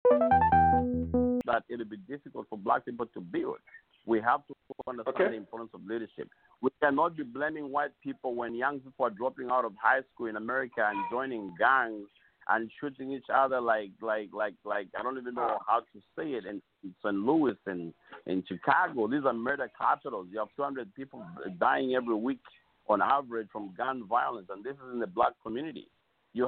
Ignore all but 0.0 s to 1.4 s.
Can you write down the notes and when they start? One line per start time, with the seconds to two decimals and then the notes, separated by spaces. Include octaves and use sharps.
0.05 B4
0.11 B3 D5
0.21 E5
0.31 E2 G5
0.41 A5
0.52 E2 G5
0.73 B3
0.93 E2
1.14 B3